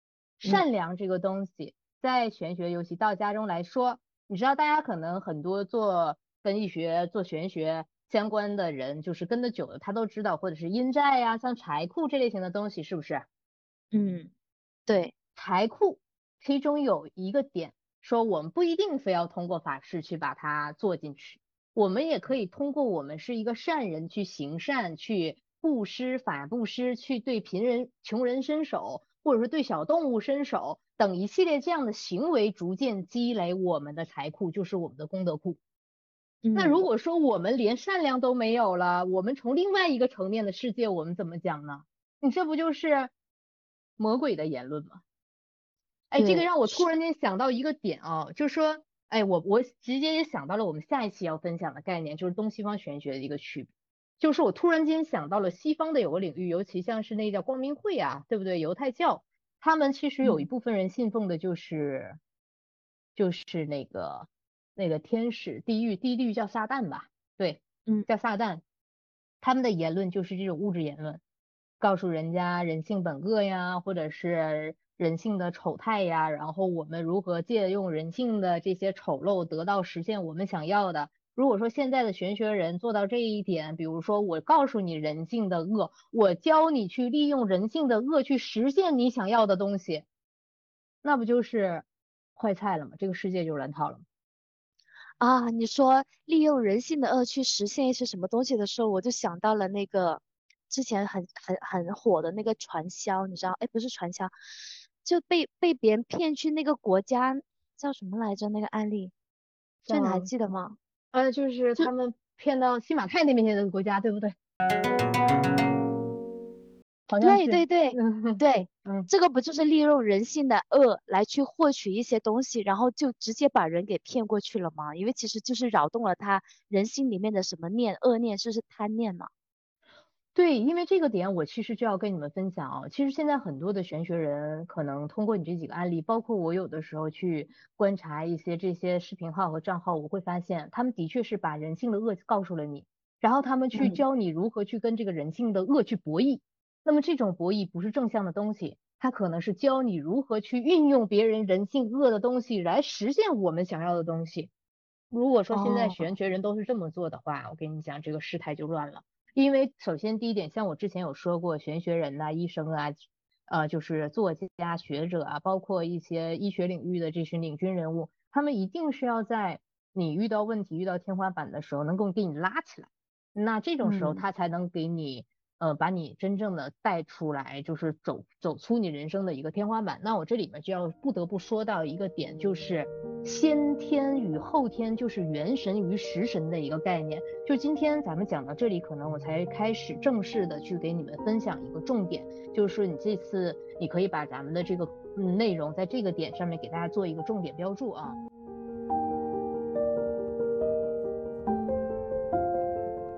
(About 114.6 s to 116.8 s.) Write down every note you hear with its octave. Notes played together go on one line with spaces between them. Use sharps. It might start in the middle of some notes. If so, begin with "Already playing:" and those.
Already playing: F#3 F#4
G#3
B3
A#2
B3
C#3
F#3
A#3